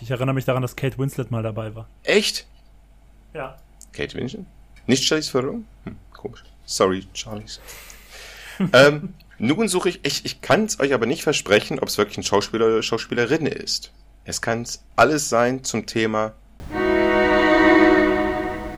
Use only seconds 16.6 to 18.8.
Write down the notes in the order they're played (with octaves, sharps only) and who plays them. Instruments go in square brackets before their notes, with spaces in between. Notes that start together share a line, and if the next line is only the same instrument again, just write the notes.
[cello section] G#3 D#4 E4 F#4 B4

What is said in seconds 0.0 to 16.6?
Ich erinnere mich daran, dass Kate Winslet mal dabei war. Echt? Ja. Kate Winslet? Nicht Charlize Theron? Hm, komisch. Sorry, Charlize. Ähm, nun suche ich, ich, ich kann es euch aber nicht versprechen, ob es wirklich ein Schauspieler oder Schauspielerin ist. Es kann alles sein zum Thema